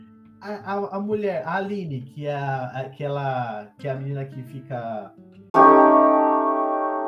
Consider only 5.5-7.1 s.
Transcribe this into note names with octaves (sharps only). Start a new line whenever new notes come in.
A3 C#4 D#4 G4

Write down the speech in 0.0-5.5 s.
A, a, a mulher, a Aline, que é a, a- que é a menina que fica